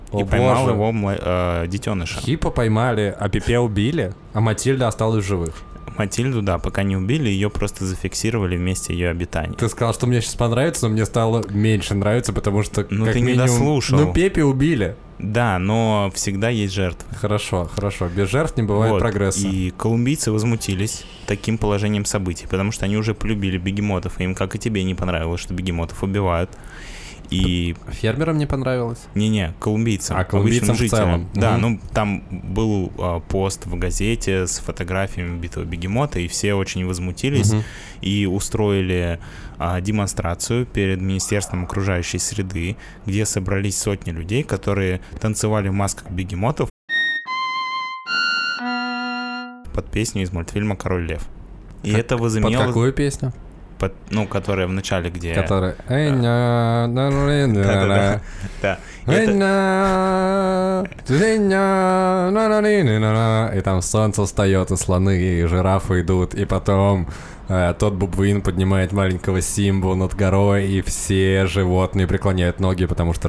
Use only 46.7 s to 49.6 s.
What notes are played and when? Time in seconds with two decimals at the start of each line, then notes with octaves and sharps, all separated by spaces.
46.91 A#6
47.28 C6
48.08 F6 F#6
48.62 B3 F6